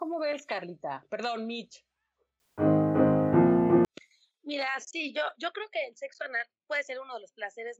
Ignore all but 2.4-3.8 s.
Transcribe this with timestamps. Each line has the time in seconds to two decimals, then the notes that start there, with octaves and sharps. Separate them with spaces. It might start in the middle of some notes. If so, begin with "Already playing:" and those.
2.58 G#2 D#3 G#3 C4
2.95 G#2 D#3 G#3 C4
3.32 C2 A#2 F3
3.70 A#2 F3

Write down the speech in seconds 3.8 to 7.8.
Mira, sí, yo, yo creo que el sexo anal puede ser uno de los placeres